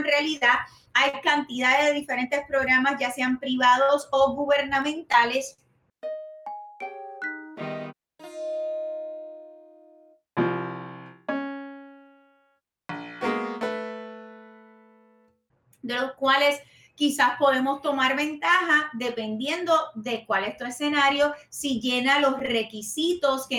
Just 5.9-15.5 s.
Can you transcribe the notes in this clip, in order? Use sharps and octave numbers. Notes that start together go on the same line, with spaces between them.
D#5
G#5
G4 G#4 C#5 G5 D7
D#4 F#6 B6
D#3 G3 B3 F4 G#4 D#5 E5
D#4 F4
C2 F3
C#4
A#1
G#3 A#3 B3 F#4
A3 B4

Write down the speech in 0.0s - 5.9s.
realidad hay cantidades de diferentes programas, ya sean privados o gubernamentales,